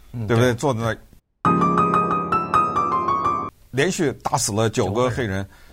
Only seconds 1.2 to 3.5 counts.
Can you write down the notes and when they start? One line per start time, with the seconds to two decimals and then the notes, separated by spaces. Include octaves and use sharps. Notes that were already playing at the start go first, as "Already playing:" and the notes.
1.45 D#2 C#3 F3 G#3 D#6
1.61 D6
1.78 D#6
1.94 D#6
2.11 D#6
2.32 E6
2.54 D#6
2.76 D6
2.92 C6
3.08 C#6
3.25 D6